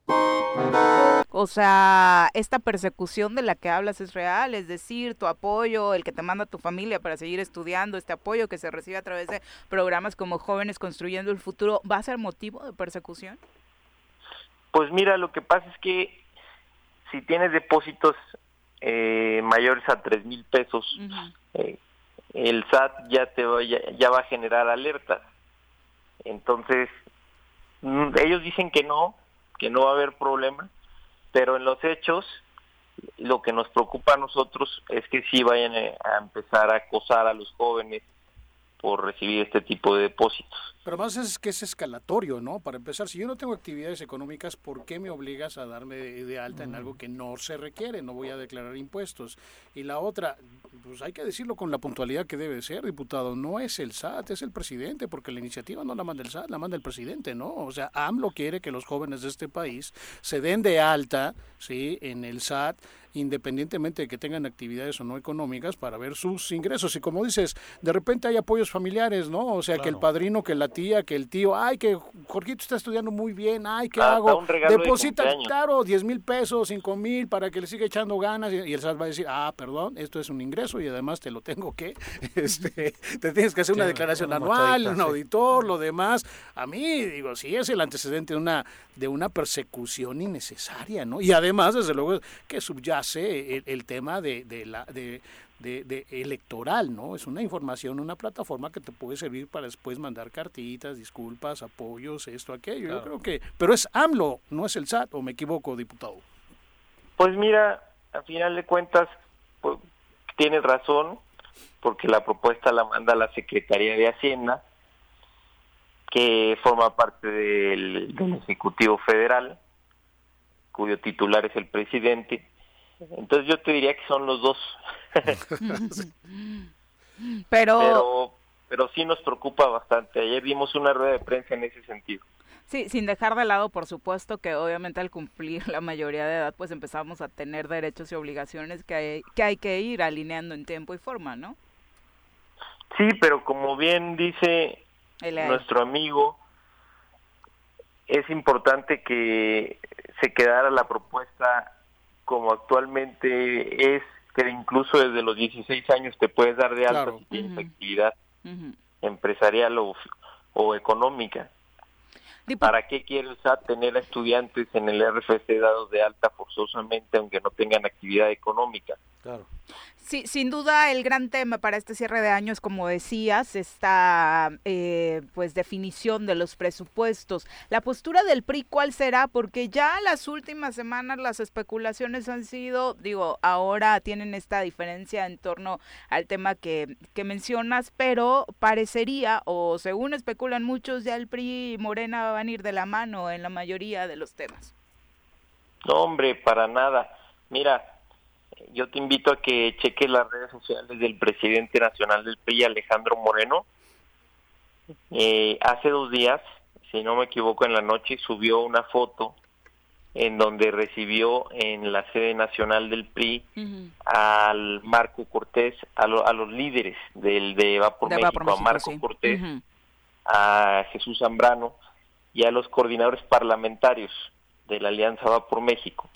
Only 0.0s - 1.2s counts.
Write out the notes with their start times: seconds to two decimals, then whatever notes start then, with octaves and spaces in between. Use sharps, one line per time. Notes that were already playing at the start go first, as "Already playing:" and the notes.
0.09 D#4 C5 G#5 C6 C#6
0.56 C3 D#3 B3
0.72 D#4 A4 B4 F5 F#5 C#6
0.94 C#4 C5 A#5